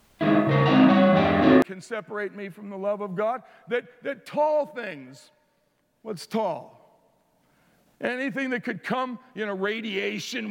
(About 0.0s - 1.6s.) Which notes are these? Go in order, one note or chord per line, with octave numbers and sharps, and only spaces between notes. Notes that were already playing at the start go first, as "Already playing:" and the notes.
D#3 G#3 E4
C#3 A#4 C5
G#3 C4 D#4 E4 F#5 A#5
G3 C#5 F#5
E2 G2 G3 G#3 D5 G5
C4 D#4 F4 F#4 A4 C#5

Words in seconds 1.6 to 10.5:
can separate me from the love of God. That, that tall things, what's tall? Anything that could come, you know, radiation,